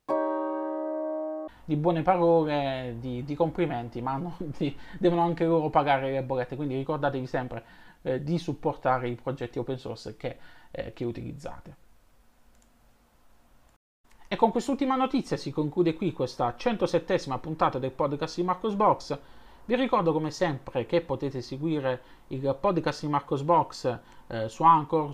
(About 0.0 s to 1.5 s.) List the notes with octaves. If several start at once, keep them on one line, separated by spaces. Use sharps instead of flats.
D#4 G4 C#5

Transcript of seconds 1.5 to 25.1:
di buone, parole, di, di complimenti, ma hanno, devono anche loro pagare le bollette, quindi ricordatevi sempre eh, di supportare i progetti open source che, eh, che utilizzate. E con quest'ultima notizia si conclude qui questa 107esima puntata del podcast di Marcos Box. Vi ricordo come sempre che potete seguire il podcast di Marcos Box eh, su Anchor,